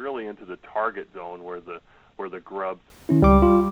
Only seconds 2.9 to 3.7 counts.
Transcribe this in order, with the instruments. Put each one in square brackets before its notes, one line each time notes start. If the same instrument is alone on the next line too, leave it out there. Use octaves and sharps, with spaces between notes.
[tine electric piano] D#3 C#4 E4
[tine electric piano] C#2 [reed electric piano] G3 D6
[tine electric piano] F4